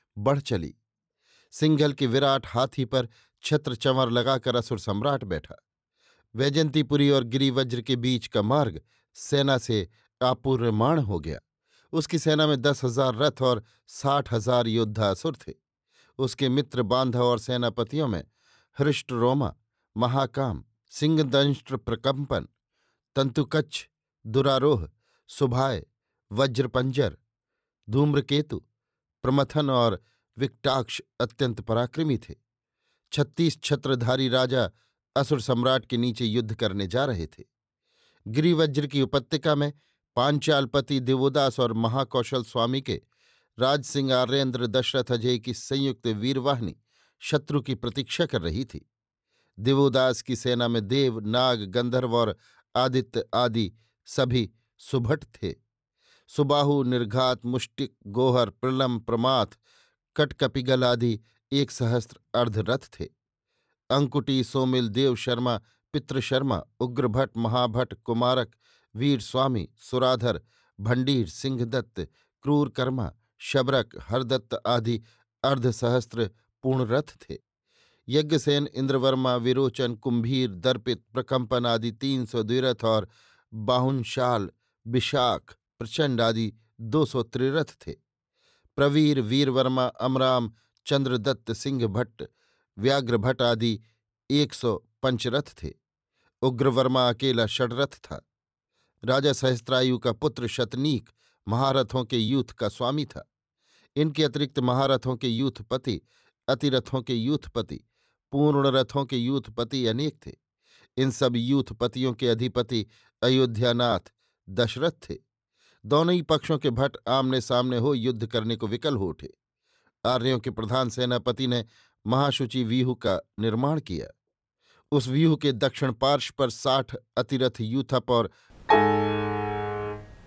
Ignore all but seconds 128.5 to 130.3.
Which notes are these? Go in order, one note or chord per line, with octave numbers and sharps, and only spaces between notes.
G#2 A4 G#5 A#6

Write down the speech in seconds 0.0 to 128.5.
बढ़ चली। सिंघल के विराट हाथी पर छत्र चंवर लगाकर असुर सम्राट बैठा। वैजंतीपुरी और गिरिवज्र के बीच का मार्ग सेना से आपूर्यमाण हो गया। उसकी सेना में दस हज़ार रथ और साठ हज़ार योद्धा असुर थे। उसके मित्र बांधव और सेनापतियों में हृष्ट रोमा, महाकाम सिंहदंष्ट्र प्रकंपन, तंतुकच्छ, दुरारोह, सुभाय, वज्रपंजर, धूम्रकेतु, प्रमथन और विकटाक्ष अत्यंत पराक्रमी थे। छत्तीस छत्रधारी राजा असुर सम्राट के नीचे युद्ध करने जा रहे थे। गिरिवज्र की उपत्यका में पांचालपति देवोदास और महाकौशल स्वामी के राज सिंह आर्यन्द्र दशरथ अजय की संयुक्त वीरवाहिनी शत्रु की प्रतीक्षा कर रही थी। देवोदास की सेना में देव, नाग, गंधर्व और आदित्य आदि सभी सुभट थे। सुबाहु, निर्घात, मुष्टिक, गोहर, प्रलम, प्रमाथ, कटकपिगल आदि एक सहस्त्र अर्धरथ थे। अंकुटी, सोमिल, देव शर्मा पितृशर्मा उग्रभट महाभट कुमारक, वीर स्वामी, सुराधर, भंडीर, सिंहदत्त, क्रूरकर्मा शबरक, हरदत्त आदि अर्धसहस्त्र पूर्णरथ थे। यज्ञसेन, इंद्रवर्मा, विरोचन, कुंभीर, दर्पित, प्रकंपन आदि तीन सौ द्विरथ और बाहुनशाल, विशाख, प्रचंड आदि दो सौ त्रिरथ थे। प्रवीर, वीरवर्मा, अमराम, चंद्रदत्त सिंह भट्ट व्याघ्र भट्ट आदि एक सौ पंचरथ थे। उग्रवर्मा अकेला षडरथ था। राजा सहस्त्रायु का पुत्र शतनीक महारथों के यूथ का स्वामी था। इनके अतिरिक्त महारथों के यूथपति अतिरथों के यूथपति पूर्ण रथों के यूथपति अनेक थे। इन सब यूथपतियों के अधिपति अयोध्यानाथ, दशरथ थे। दोनों ही पक्षों के भट्ट आमने सामने हो युद्ध करने को विकल हो उठे। आर्यों के प्रधान सेनापति ने महाशुचि व्यूह का निर्माण किया। उस व्यूह के दक्षिण पार्श्व पर साठ अतिरथ यूथप और